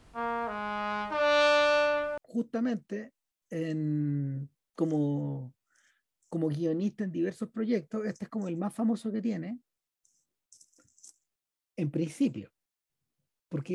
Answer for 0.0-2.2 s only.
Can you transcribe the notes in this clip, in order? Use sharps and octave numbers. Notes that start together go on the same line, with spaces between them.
A#3
G#3
D4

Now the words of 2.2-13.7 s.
justamente en, como, como guionista en diversos proyectos. Este es como el más famoso que tiene, en principio porque